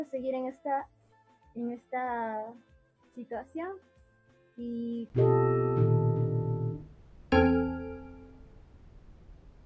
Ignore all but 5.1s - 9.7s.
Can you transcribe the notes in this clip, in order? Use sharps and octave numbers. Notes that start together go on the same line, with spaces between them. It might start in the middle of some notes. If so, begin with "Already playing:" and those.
B2 C4 F4 G4 A4 D#5
A#2 D#3 D#4 A4
D4
E2 C4 A4 G#5 F6 D7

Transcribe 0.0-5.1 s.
seguir en esta, en esta situación. Y